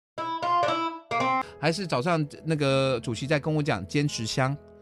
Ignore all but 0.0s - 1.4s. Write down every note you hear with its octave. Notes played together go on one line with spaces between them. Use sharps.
E4
F4
D4
E4
A#3
C4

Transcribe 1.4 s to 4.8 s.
还是早上那个主席在跟我讲坚持香，